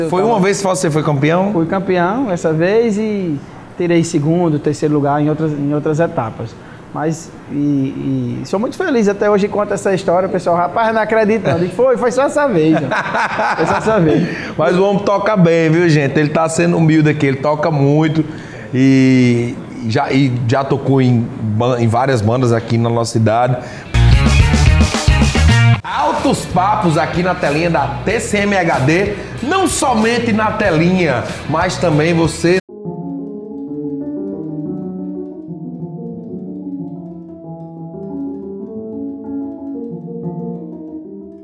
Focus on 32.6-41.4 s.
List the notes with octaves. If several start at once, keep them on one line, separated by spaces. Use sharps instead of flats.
G#3
F3
C#4
G#3
A3
C#4
D3
C#4
D4
G3
D#3
D4
F#3
F#3
D4
F#4
D#4
F3
B3
F3
A#3
A2
F#3
D4
C#4
F3
E4
E4
E4
E3
E4
E3
G3
C#4
G3
G3
A3
A2
C#4
A3
C#4
E4
C#4
A#3
F3
A#3
F3
A#3
D#4
D#4
D#4
G3
E4